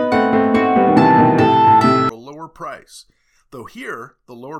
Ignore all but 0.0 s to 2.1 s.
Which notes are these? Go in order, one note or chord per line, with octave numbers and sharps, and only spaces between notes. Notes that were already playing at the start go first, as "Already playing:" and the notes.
Already playing: B3 D#4 B4
A3 C4 F#5
A3 C4
A3 C4 F#4
G3 B3
D#3
C3 E3 A5
B2 D#3
A2 C3 A4
A2
C3 E5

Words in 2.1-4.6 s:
a lower price. Though here, the lower